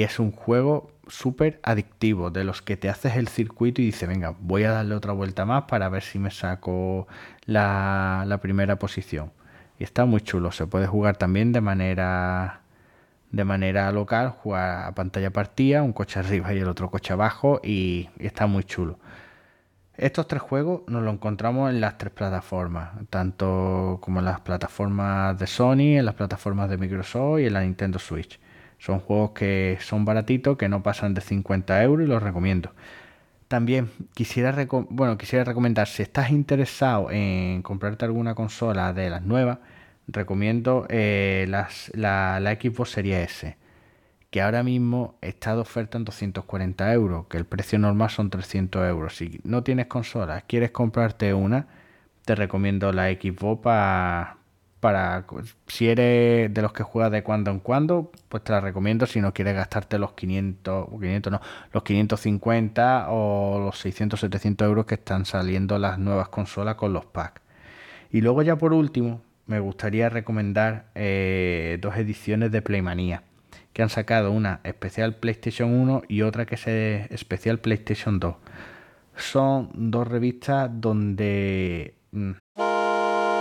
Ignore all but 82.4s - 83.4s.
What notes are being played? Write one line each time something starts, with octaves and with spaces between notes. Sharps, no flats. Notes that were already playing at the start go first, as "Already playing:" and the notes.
G#3 F4 A#4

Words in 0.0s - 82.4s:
es un juego súper adictivo, de los que te haces el circuito y dices, venga, voy a darle otra vuelta más para ver si me saco la, la primera posición. Y está muy chulo, se puede jugar también de manera de manera local, jugar a pantalla partida, un coche arriba y el otro coche abajo y está muy chulo. Estos tres juegos nos los encontramos en las tres plataformas, tanto como en las plataformas de Sony, en las plataformas de Microsoft y en la Nintendo Switch. Son juegos que son baratitos, que no pasan de 50 euros y los recomiendo. También quisiera, bueno, quisiera recomendar, si estás interesado en comprarte alguna consola de las nuevas, recomiendo eh, la, la Xbox Series S que ahora mismo está de oferta en 240 euros, que el precio normal son 300 euros. Si no tienes consola, quieres comprarte una, te recomiendo la Xbox para, para si eres de los que juegas de cuando en cuando, pues te la recomiendo si no quieres gastarte los 500, 500 no, los 550 o los 600, 700 euros que están saliendo las nuevas consolas con los packs. Y luego ya por último, me gustaría recomendar eh, dos ediciones de Playmania que han sacado una especial PlayStation 1 y otra que es especial PlayStation 2. Son dos revistas donde mm,